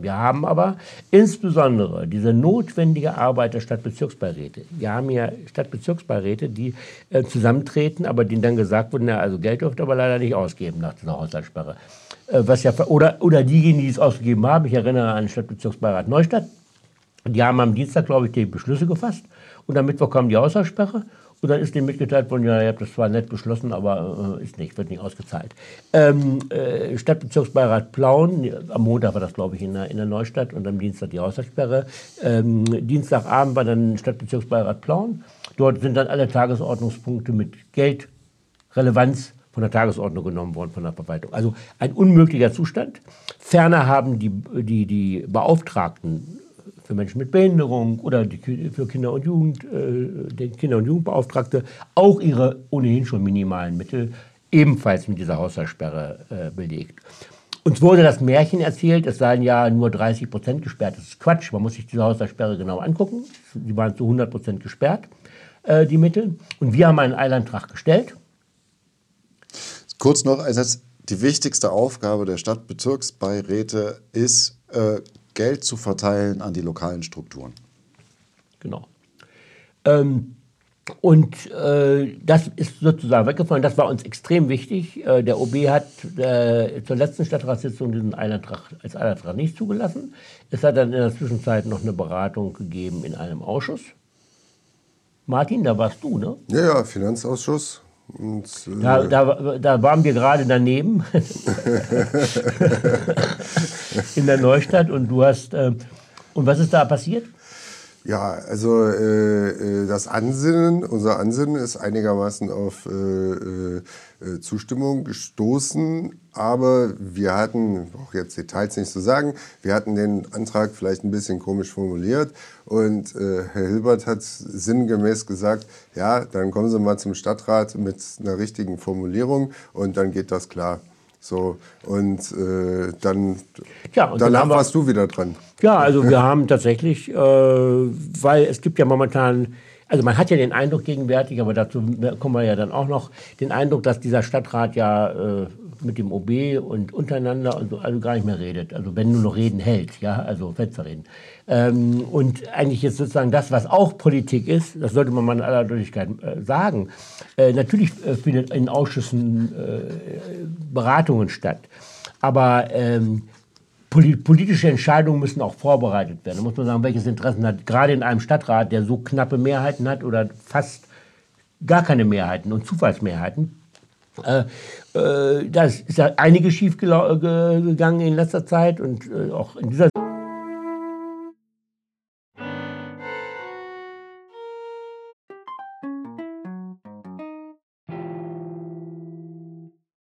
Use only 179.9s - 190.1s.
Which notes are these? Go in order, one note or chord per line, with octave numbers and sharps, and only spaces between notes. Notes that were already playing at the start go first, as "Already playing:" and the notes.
A3 E4 G#4
G#2 D#3 B3 C#4 D4
A4 B4 C5 F#5 A5 A#5
F#4
A#4
G4
C6
G5
C#4
A#2
E4
F#3
G#2
F#2
D#4
E3 F4 G4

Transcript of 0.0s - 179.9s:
Wir haben aber insbesondere diese notwendige Arbeit der Stadtbezirksbeiräte. Wir haben ja Stadtbezirksbeiräte, die äh, zusammentreten, aber denen dann gesagt wurde, na, also Geld dürft aber leider nicht ausgeben nach dieser Haushaltssperre. Äh, was ja, oder, oder diejenigen, die es ausgegeben haben, ich erinnere an den Stadtbezirksbeirat Neustadt, die haben am Dienstag, glaube ich, die Beschlüsse gefasst und am Mittwoch kam die Haushaltssperre und dann ist denen mitgeteilt worden, ja, ihr habt das zwar nett beschlossen, aber äh, ist nicht, wird nicht ausgezahlt. Ähm, äh, Stadtbezirksbeirat Plauen, am Montag war das, glaube ich, in der, in der Neustadt und am Dienstag die Haushaltssperre. Ähm, Dienstagabend war dann Stadtbezirksbeirat Plauen. Dort sind dann alle Tagesordnungspunkte mit Geldrelevanz von der Tagesordnung genommen worden von der Verwaltung. Also ein unmöglicher Zustand. Ferner haben die, die, die Beauftragten für Menschen mit Behinderung oder die, für Kinder und Jugend, äh, der Kinder- und Jugendbeauftragte auch ihre ohnehin schon minimalen Mittel ebenfalls mit dieser Haushaltssperre äh, belegt. Uns wurde das Märchen erzählt, es seien ja nur 30 Prozent gesperrt. Das ist Quatsch, man muss sich diese Haushaltssperre genau angucken. Die waren zu 100 Prozent gesperrt, äh, die Mittel. Und wir haben einen Eilantrag gestellt. Kurz noch ein Satz. Die wichtigste Aufgabe der Stadtbezirksbeiräte ist, äh, Geld zu verteilen an die lokalen Strukturen. Genau. Ähm, und äh, das ist sozusagen weggefallen. Das war uns extrem wichtig. Äh, der OB hat äh, zur letzten Stadtratssitzung diesen Eilantrag als Eilantrag nicht zugelassen. Es hat dann in der Zwischenzeit noch eine Beratung gegeben in einem Ausschuss. Martin, da warst du, ne? Ja, ja, Finanzausschuss. Und, äh da, da, da, waren wir gerade daneben in der Neustadt und du hast äh, und was ist da passiert? Ja, also äh, äh, das Ansinnen, unser Ansinnen ist einigermaßen auf äh, Zustimmung gestoßen, aber wir hatten, auch jetzt Details nicht zu sagen, wir hatten den Antrag vielleicht ein bisschen komisch formuliert und äh, Herr Hilbert hat sinngemäß gesagt, ja, dann kommen Sie mal zum Stadtrat mit einer richtigen Formulierung und dann geht das klar. So, und äh, dann ja, und danach dann wir, warst du wieder dran. Ja, also wir haben tatsächlich, äh, weil es gibt ja momentan, also man hat ja den Eindruck gegenwärtig, aber dazu kommen wir ja dann auch noch, den Eindruck, dass dieser Stadtrat ja äh, mit dem OB und untereinander und so, also gar nicht mehr redet. Also wenn nur noch Reden hält, ja, also Fetzerreden. Ähm, und eigentlich jetzt sozusagen das, was auch Politik ist, das sollte man mal in aller Deutlichkeit äh, sagen. Äh, natürlich äh, findet in Ausschüssen äh, Beratungen statt. Aber ähm, politische Entscheidungen müssen auch vorbereitet werden. Da muss man sagen, welches Interessen hat, gerade in einem Stadtrat, der so knappe Mehrheiten hat oder fast gar keine Mehrheiten und Zufallsmehrheiten, äh, äh, da ist ja einiges schief gegangen in letzter Zeit und äh, auch in dieser